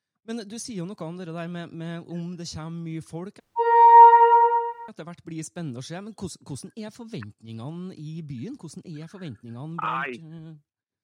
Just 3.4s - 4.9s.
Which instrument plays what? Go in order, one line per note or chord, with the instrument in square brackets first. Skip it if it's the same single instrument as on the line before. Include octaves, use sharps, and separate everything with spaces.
[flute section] A#4 A#5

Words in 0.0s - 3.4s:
Men du sier jo noe om det der med, med om det kommer mye folk